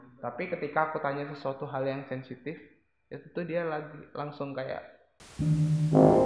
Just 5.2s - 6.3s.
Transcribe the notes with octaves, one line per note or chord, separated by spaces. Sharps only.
D2 D#3 D4
G#1 A#2 G3 C4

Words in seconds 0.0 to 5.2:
Tapi ketika aku tanya sesuatu hal yang sensitif, itu tuh dia lagi langsung kayak